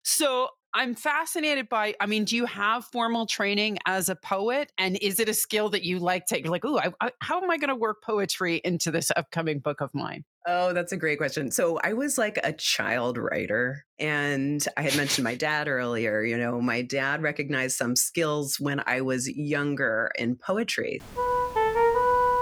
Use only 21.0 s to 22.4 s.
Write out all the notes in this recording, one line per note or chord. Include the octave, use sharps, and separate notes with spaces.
B4
A4
A#4
B4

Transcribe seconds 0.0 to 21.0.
So I'm fascinated by, I mean, do you have formal training as a poet? And is it a skill that you like to, like, oh, how am I going to work poetry into this upcoming book of mine? Oh, that's a great question. So I was like a child writer. And I had mentioned my dad earlier. You know, my dad recognized some skills when I was younger in poetry.